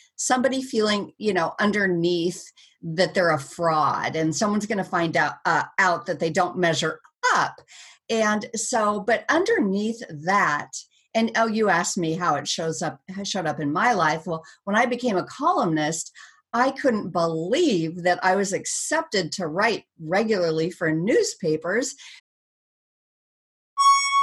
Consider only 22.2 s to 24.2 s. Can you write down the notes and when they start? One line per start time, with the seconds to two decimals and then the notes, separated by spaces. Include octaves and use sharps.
23.79 C#6